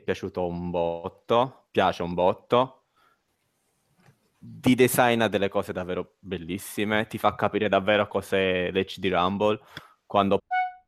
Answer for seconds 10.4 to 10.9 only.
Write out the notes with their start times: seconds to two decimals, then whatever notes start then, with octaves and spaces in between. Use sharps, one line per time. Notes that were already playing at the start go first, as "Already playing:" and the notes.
10.51 F#5